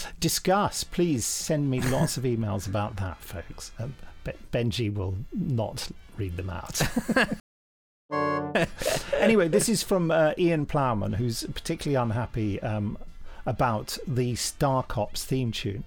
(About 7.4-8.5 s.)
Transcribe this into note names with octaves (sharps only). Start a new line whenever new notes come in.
F#2 D3 D4 C#5 C6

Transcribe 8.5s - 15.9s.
anyway, this is from uh, Ian Plowman, who's particularly unhappy. Um, about the Star Cops theme tune.